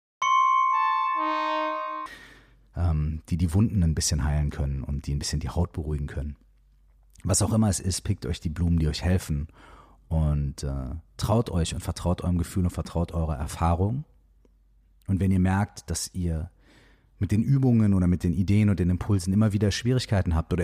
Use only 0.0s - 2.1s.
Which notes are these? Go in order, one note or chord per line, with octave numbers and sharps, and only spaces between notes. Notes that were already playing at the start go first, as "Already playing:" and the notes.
C6 C#6 C#7
A5
D#4